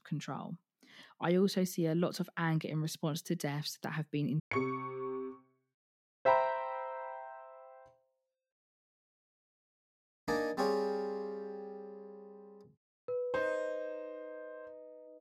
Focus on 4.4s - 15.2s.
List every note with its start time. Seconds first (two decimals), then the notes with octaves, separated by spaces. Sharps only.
4.51 C3 C#6 C#7
6.25 C5 E5 G5 A#5 B5
10.28 A#3 D4 D#4 D5 D#5 G#5
10.57 G3 C4 F4 G4 G#4 C#5
13.08 B4
13.34 D#4 C5